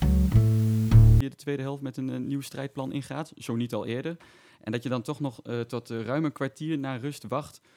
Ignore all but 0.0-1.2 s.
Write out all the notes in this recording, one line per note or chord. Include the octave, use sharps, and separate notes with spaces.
C#2 F#3
A2 A3
D1 A2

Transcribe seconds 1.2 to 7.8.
je de tweede helft met een, eh, nieuw strijdplan ingaat. Zo niet al eerder. En dat je dan toch nog eh, tot eh, ruim een kwartier na rust wacht